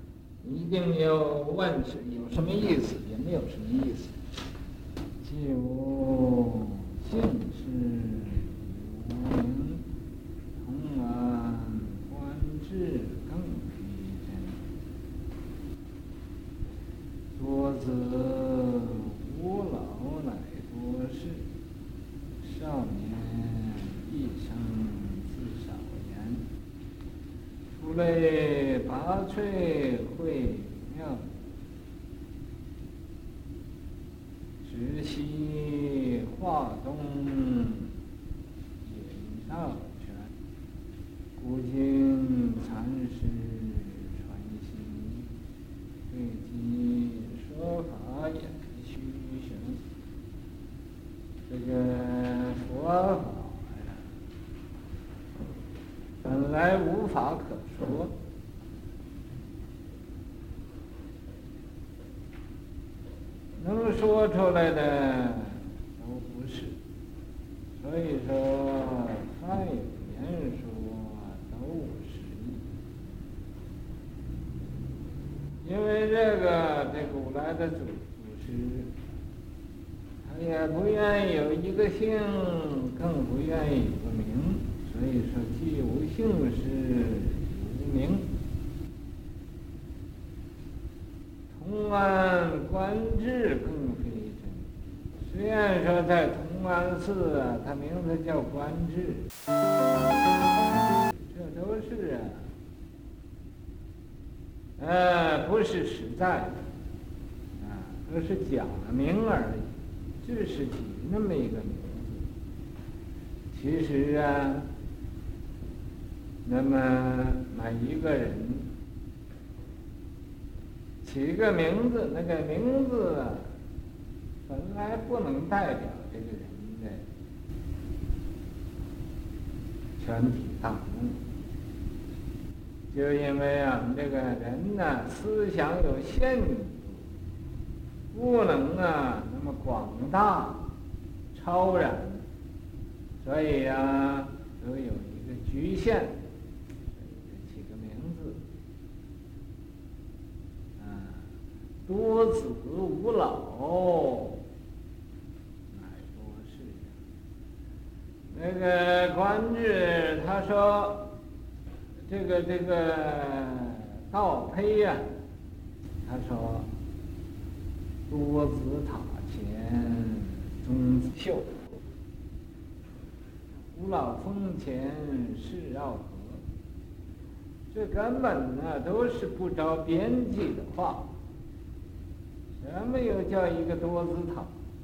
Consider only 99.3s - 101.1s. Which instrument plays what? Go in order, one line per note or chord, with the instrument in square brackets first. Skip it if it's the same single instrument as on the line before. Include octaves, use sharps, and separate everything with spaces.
[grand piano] D3 [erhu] E5
[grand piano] G3
C4
D2
[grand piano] D3 [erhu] G#5
[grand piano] F#3
[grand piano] F#3 [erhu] G#5
[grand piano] A3
[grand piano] A#2 [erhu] A5
[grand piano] G3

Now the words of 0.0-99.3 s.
一定要问是有什么意思，也没有什么意思。既无姓氏，无名，同安观智更逼真。多子吾老乃多事，少年一生自少言。出类拔萃。会妙，直西化东引道全，古今禅师传心，对机说法也虚玄。这个佛法呀，本来无法可说。能说出来的都不是，所以说凡有言说都是。因为这个这古来的祖祖师，他也不愿意有一个姓，更不愿意有个名，所以说既无姓氏，无名。同安观智更非真。虽然说在同安寺啊，他名字叫观智，